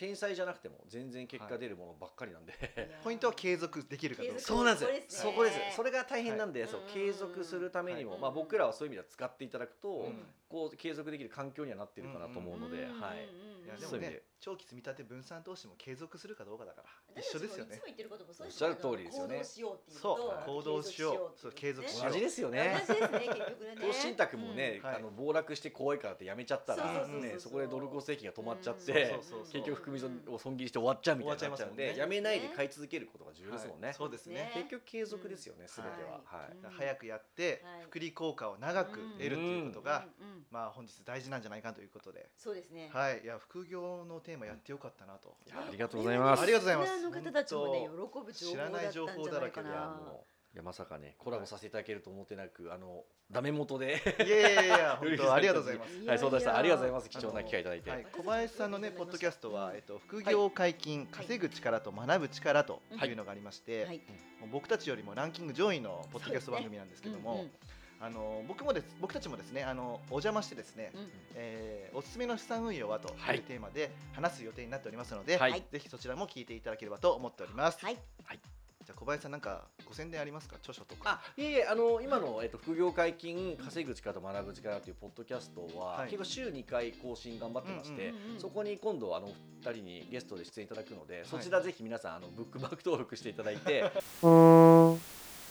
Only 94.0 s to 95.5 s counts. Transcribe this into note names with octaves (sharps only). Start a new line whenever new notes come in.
E3